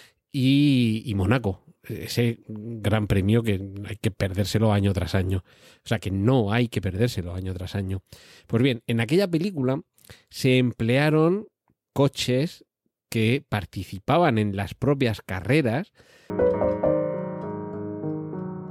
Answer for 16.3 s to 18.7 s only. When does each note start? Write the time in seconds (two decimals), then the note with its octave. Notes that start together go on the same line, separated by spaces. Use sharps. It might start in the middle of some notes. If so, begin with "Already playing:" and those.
Already playing: G#2 F#3
16.39 B4 C#5
16.54 G#2
16.61 C5 D5
16.83 D#3 C5 D5
17.14 F#3
17.43 G#2
17.73 G#2
18.03 D#3
18.33 F#3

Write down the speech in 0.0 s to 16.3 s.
y, y ese gran premio que hay que perdérselo año tras año. O sea que no hay que perdérselo año tras año. Pues bien, en aquella película se emplearon coches que participaban en las propias carreras